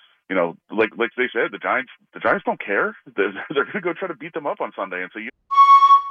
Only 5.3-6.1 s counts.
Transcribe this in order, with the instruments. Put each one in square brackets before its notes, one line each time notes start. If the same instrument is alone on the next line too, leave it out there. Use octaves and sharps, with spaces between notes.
[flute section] C#6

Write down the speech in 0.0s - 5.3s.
you know, like like they said, the Giants the Giants don't care. They're, they're going to go try to beat them up on Sunday, and so you